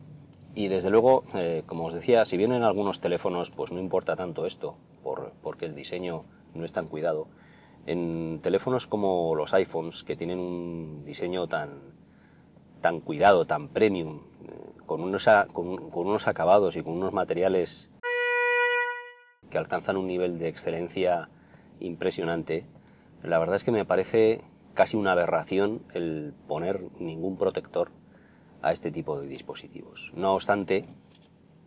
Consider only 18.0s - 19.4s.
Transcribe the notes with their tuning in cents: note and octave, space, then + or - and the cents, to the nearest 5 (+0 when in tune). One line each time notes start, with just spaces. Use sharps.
B4 -30